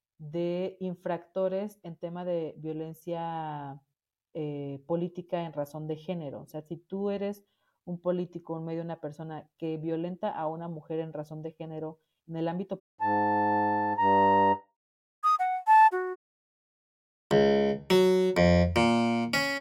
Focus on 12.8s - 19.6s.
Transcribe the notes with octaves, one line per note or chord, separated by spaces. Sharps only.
G#2 A5
G2 A#5
D#6
F#5
A5
F#4
C#2
F#3
F2
A#2
C#4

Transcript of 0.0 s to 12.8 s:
de infractores en tema de violencia eh, política en razón de género. O sea, si tú eres un político, un medio, una persona que violenta a una mujer en razón de género en el ámbito